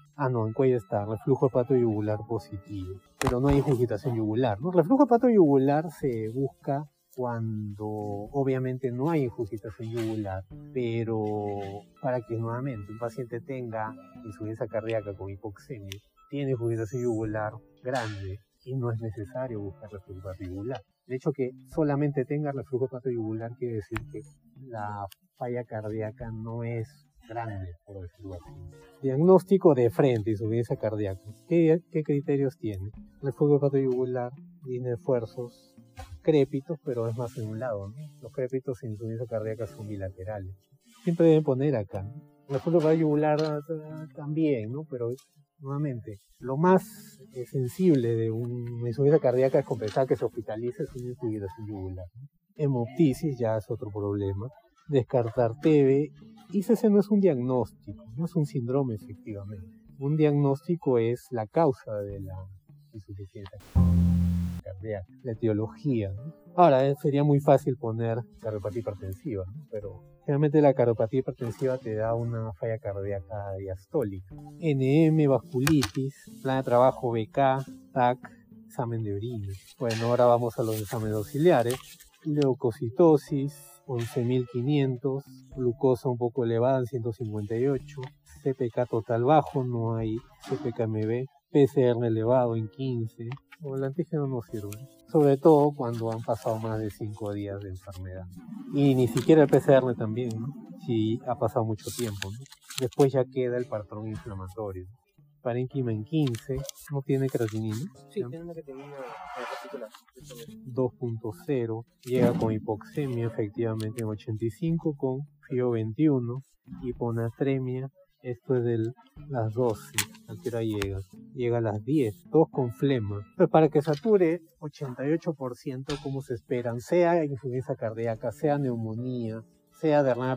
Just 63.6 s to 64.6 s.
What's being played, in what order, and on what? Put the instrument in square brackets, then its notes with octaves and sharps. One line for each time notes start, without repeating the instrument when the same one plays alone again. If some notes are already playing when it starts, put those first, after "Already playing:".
[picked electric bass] F2 C3 F3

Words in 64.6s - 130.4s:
cardíaca, la etiología. ¿no? Ahora, eh, sería muy fácil poner cardiopatía hipertensiva, ¿no? pero generalmente la cardiopatía hipertensiva te da una falla cardíaca diastólica. NM, vasculitis, plan de trabajo BK, TAC, examen de orina. Bueno, ahora vamos a los exámenes auxiliares. Leucocitosis, 11.500, glucosa un poco elevada en 158, CPK total bajo, no hay CPKMB, PCR elevado en 15, o el antígeno no sirve, sobre todo cuando han pasado más de 5 días de enfermedad. Y ni siquiera el PCR también, ¿no? si ha pasado mucho tiempo. ¿no? Después ya queda el patrón inflamatorio. parénquima en 15, no tiene creatinina. Sí, tiene una creatinina eh, particular. eso es. 2.0, llega con hipoxemia efectivamente en 85 con FIO 21, hiponatremia, esto es de las 12, ¿a qué hora llega? Llega a las 10, todos con flema. Pues para que sature 88% como se esperan, sea insuficiencia cardíaca, sea neumonía, sea derrama